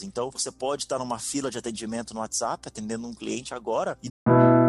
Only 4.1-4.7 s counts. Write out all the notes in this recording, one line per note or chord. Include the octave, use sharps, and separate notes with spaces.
B2 B3 E4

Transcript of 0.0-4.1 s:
Então você pode estar numa fila de atendimento no WhatsApp, atendendo um cliente agora, e